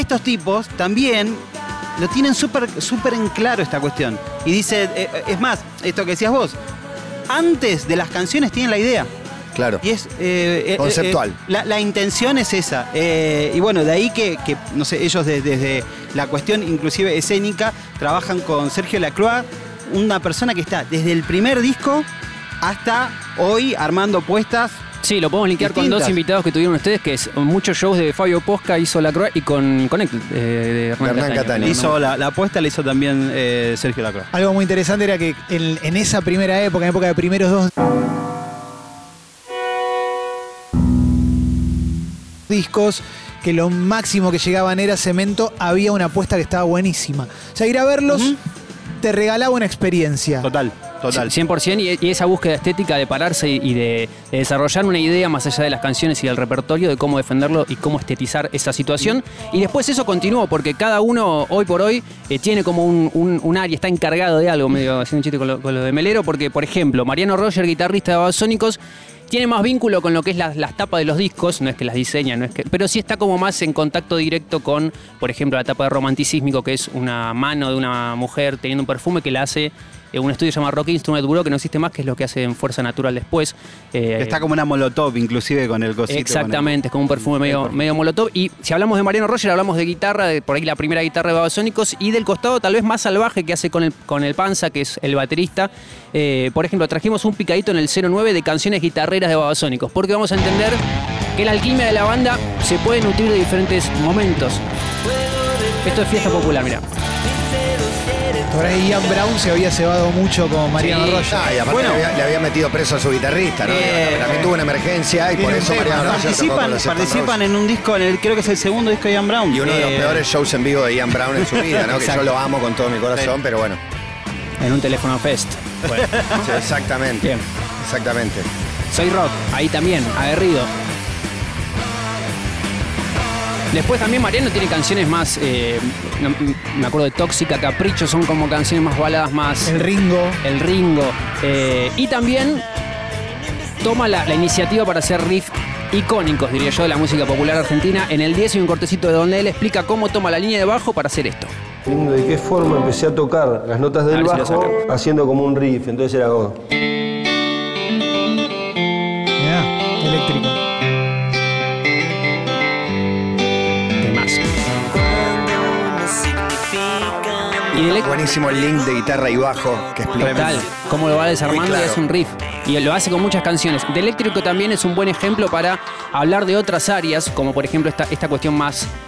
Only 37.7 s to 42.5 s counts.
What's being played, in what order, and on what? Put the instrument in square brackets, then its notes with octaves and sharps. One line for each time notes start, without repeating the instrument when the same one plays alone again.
[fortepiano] A1 D3 B3 G#5
[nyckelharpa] F#4 B4
[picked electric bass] B1 E2